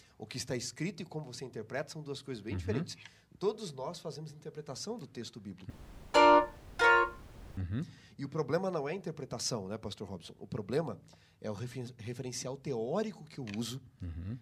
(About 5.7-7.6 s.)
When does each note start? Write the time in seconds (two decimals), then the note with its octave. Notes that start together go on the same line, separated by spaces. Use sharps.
6.14 D4 F4 A#4 D5
6.79 F4 A#4 C#5